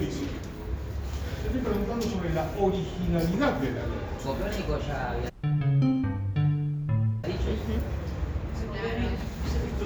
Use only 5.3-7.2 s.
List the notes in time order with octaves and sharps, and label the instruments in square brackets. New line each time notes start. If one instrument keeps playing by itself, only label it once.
[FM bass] D3
C#3
C4
G2
D3
A2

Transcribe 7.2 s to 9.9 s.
dicho. Esto